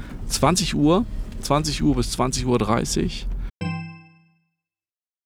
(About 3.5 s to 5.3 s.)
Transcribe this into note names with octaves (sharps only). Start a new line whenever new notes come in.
G2 E3 G5 C6 E7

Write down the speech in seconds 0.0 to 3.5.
20 Uhr, 20 Uhr bis 20 Uhr 30.